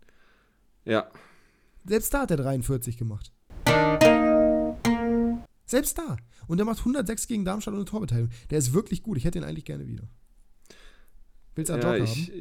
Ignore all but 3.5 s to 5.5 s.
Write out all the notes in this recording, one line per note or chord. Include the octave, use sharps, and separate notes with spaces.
D#3 D4
A#3 D#4
A#3